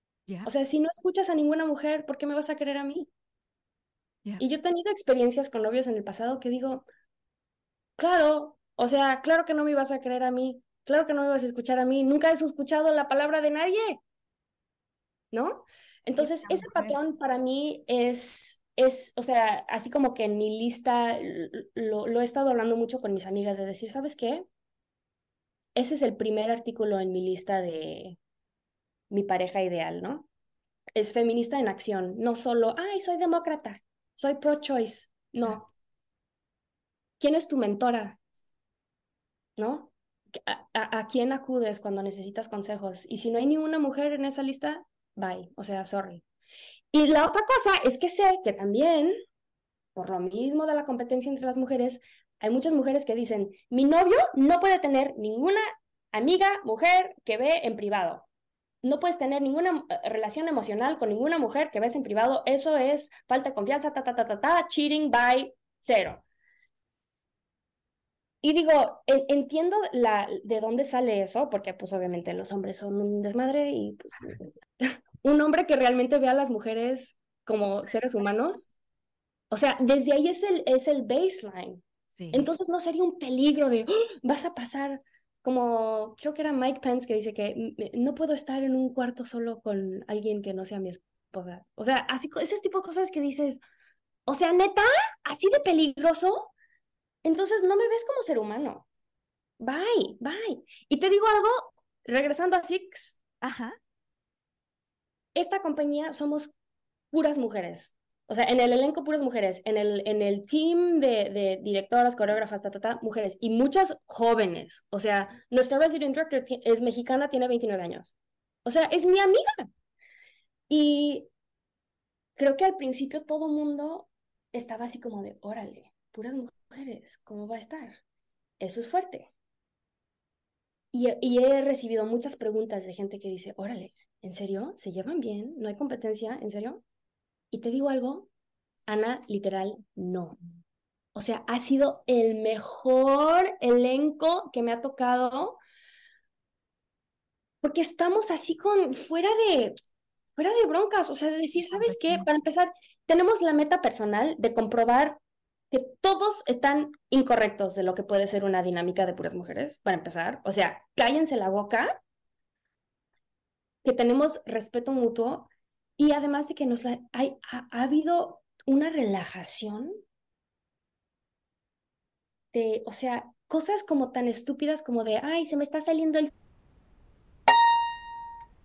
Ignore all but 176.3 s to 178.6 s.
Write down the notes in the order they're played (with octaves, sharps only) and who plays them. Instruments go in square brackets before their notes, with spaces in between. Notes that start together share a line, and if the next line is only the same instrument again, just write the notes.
[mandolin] A#5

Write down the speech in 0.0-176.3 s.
O sea, si no escuchas a ninguna mujer, ¿por qué me vas a querer a mí? Y yo he tenido experiencias con novios en el pasado que digo, claro, o sea, claro que no me ibas a creer a mí, claro que no me ibas a escuchar a mí, nunca has escuchado la palabra de nadie, ¿no? Entonces, ese patrón para mí es, es, o sea, así como que en mi lista lo, lo he estado hablando mucho con mis amigas de decir, ¿sabes qué? Ese es el primer artículo en mi lista de mi pareja ideal, ¿no? Es feminista en acción, no solo, ay, soy demócrata, soy pro-choice, no. ¿Quién es tu mentora? ¿No? ¿A, a- a quién acudes cuando necesitas consejos? Y si no hay ninguna mujer en esa lista, bye, o sea, sorry. Y la otra cosa es que sé que también, por lo mismo de la competencia entre las mujeres, hay muchas mujeres que dicen, mi novio no puede tener ninguna amiga mujer que ve en privado. No puedes tener ninguna eh, relación emocional con ninguna mujer que ves en privado. Eso es falta de confianza, ta, ta, ta, ta, ta, cheating by cero. Y digo, en- entiendo la, de dónde sale eso, porque pues obviamente los hombres son un desmadre y pues un hombre que realmente ve a las mujeres como seres humanos, o sea, desde ahí es el, es el baseline. Sí. Entonces no sería un peligro de "¡Ah! vas a pasar como creo que era Mike Pence que dice que "Mm, no puedo estar en un cuarto solo con alguien que no sea mi esposa. O sea, así ese tipo de cosas que dices, o sea, neta, así de peligroso. Entonces no me ves como ser humano. Bye, bye. Y te digo algo, regresando a Six, Ajá. esta compañía somos puras mujeres. O sea, en el elenco puras mujeres, en el, en el team de, de directoras, coreógrafas, ta, ta, ta, mujeres, y muchas jóvenes. O sea, nuestra resident director es mexicana, tiene 29 años. O sea, es mi amiga. Y creo que al principio todo mundo estaba así como de, órale, puras mujeres, ¿cómo va a estar? Eso es fuerte. Y he recibido muchas preguntas de gente que dice, órale, ¿en serio? ¿Se llevan bien? ¿No hay competencia? ¿En serio? Y te digo algo, Ana, literal, no. O sea, ha sido el mejor elenco que me ha tocado porque estamos así con fuera de fuera de broncas, o sea, de decir, ¿sabes qué? Para empezar, tenemos la meta personal de comprobar que todos están incorrectos de lo que puede ser una dinámica de puras mujeres, para empezar. O sea, cállense la boca, que tenemos respeto mutuo y además de que nos hay, ha habido una relajación de, o sea, cosas como tan estúpidas como de, ay, se me está saliendo el